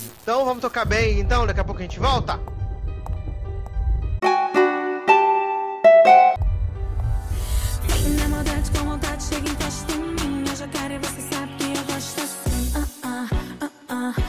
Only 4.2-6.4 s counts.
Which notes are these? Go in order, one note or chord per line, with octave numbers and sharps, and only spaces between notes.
F#4 G5 G#5
D4 F#4 B5
G4 A5
E5
C5 F#5 G5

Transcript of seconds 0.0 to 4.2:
Então vamos tocar bem então, daqui a pouco a gente volta.